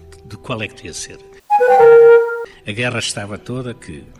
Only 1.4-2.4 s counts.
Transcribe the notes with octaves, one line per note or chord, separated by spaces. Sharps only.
G#5
B4
G5
A#4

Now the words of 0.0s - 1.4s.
de qual é que devia ser.